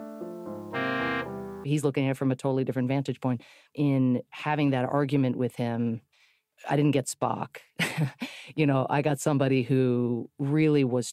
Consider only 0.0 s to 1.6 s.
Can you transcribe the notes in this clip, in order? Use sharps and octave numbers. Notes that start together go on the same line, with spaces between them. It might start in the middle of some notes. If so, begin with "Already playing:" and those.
Already playing: A3 D4
F3
G#2
C3 A#3 C4
E2
G3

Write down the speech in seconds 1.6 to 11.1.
He's looking at it from a totally different vantage point. In having that argument with him, I didn't get Spock. you know, I got somebody who really was